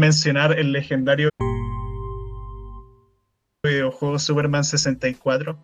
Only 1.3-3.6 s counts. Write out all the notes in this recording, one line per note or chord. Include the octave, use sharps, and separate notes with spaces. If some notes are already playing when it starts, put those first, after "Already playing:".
G1 G2 A#2 G4 C6